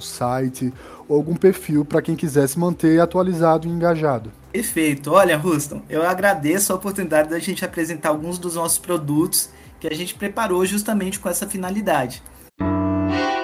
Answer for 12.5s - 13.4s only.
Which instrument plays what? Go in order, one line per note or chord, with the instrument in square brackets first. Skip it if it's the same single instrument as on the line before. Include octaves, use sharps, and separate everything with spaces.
[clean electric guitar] F#2 [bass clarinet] D4 [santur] E4
[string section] F#4 G4 C5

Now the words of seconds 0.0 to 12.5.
site ou algum perfil para quem quiser se manter atualizado e engajado. Perfeito. Olha, Ruston, eu agradeço a oportunidade da gente apresentar alguns dos nossos produtos que a gente preparou justamente com essa finalidade.